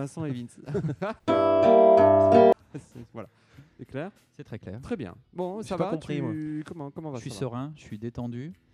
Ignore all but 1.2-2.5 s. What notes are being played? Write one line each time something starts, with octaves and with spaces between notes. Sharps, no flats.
G2 E4
G3 A#3
G2
G3 A#3